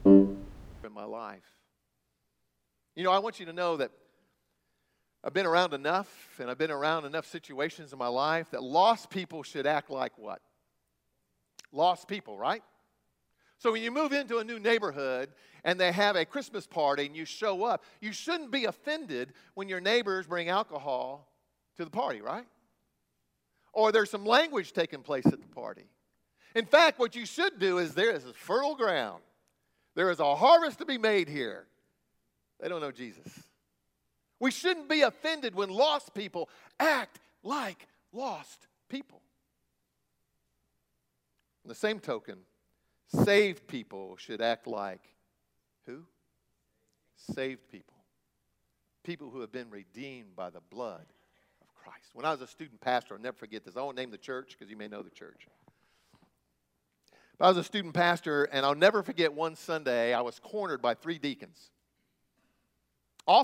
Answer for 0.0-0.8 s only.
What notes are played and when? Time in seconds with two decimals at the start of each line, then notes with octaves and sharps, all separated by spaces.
0.05 G2